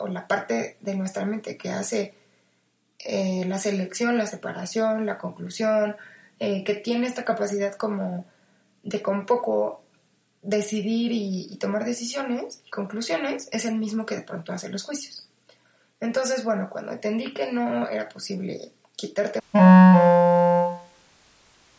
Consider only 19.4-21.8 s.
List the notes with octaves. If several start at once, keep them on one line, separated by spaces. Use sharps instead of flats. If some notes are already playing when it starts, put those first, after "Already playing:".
G#3
F#3
F3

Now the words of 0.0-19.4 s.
o la parte de nuestra mente que hace eh, la selección, la separación, la conclusión, eh, que tiene esta capacidad como de con poco decidir y, y, tomar decisiones y conclusiones, es el mismo que de pronto hace los juicios. Entonces, bueno, cuando entendí que no era posible quitarte